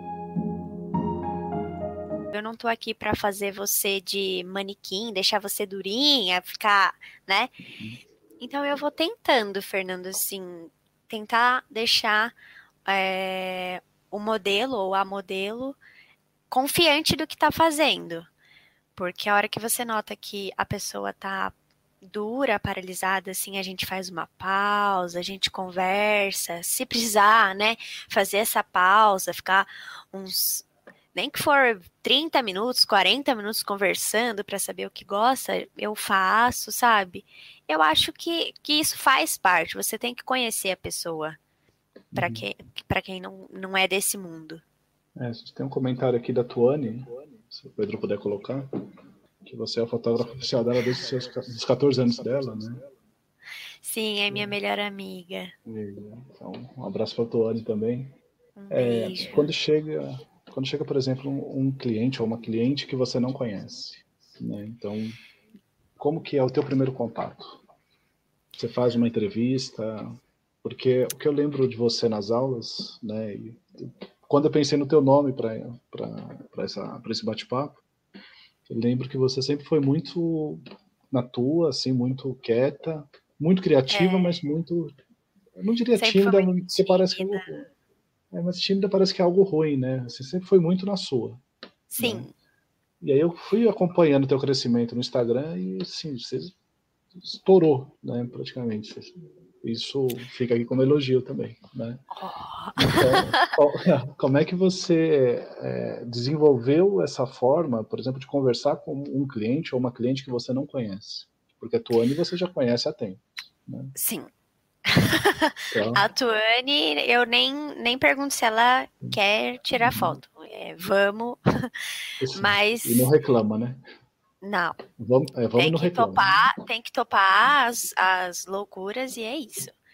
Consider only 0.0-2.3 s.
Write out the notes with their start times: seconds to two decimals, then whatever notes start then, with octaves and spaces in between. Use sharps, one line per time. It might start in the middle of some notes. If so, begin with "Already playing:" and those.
Already playing: F2 F3 G#3 G#5
0.36 F2 F3 G#3
0.94 F2 F3 G#3 A#5
1.23 G#5
1.52 F2 D#3 G#3 F5
1.81 D#5
2.10 D#3 G#3 D#5